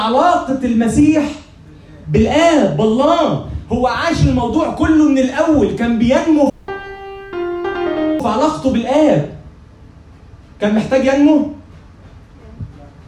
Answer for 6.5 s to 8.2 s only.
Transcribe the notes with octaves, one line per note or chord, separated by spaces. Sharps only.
G4
F4
G4
F4
D#4
D#4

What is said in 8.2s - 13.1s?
في علاقته بالآب. كان محتاج ينمو؟